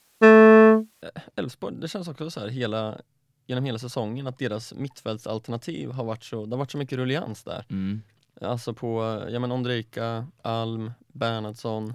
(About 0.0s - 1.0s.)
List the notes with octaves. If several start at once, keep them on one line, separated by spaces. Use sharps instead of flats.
A3